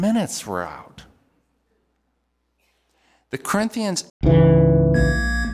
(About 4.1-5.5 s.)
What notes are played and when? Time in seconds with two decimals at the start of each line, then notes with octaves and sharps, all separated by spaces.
4.23 C#2 G#2 E3
4.94 A#1 A#3 G#6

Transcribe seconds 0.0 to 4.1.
minutes were out. The Corinthians'